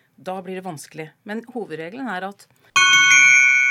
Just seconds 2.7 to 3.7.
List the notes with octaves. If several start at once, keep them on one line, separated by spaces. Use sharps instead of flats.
C#6 F#6 C#7 D#7
C#7 D#7
C7 D7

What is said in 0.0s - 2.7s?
da blir det vanskelig. Men hovedregelen er at